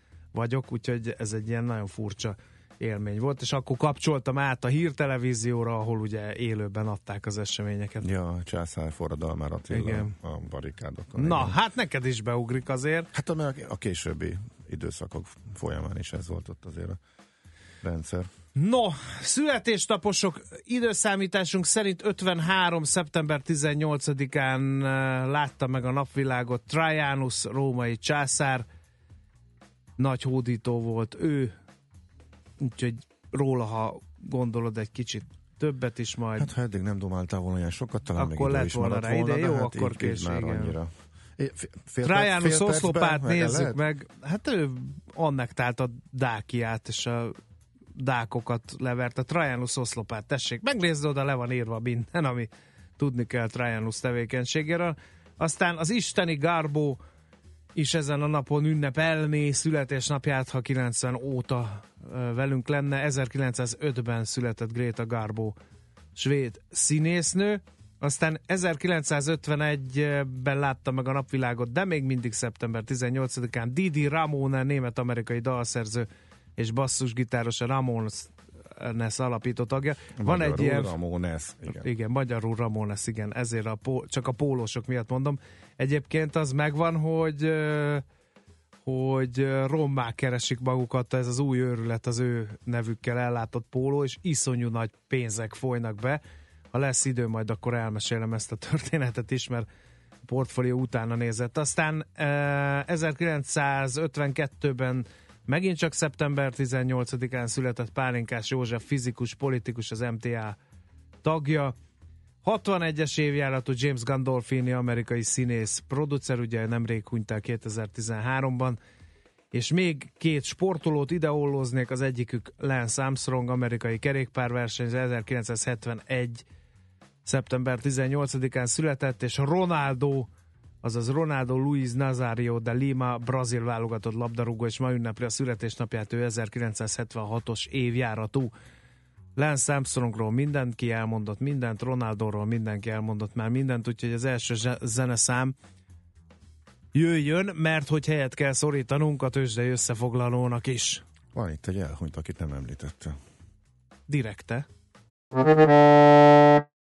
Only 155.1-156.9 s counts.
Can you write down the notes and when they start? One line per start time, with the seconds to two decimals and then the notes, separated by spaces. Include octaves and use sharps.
155.34 C3
155.44 D#3
155.56 D#3
155.66 D3